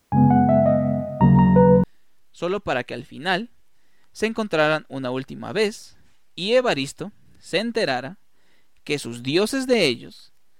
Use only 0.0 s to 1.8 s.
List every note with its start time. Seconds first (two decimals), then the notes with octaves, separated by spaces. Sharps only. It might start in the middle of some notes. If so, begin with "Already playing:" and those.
0.12 F#2 C#3 G#3 B3 G#5
0.30 F#5
0.49 E5
0.66 D#5
1.20 D#2 C#3 F#3 A#3 A#5
1.39 A#5
1.56 B4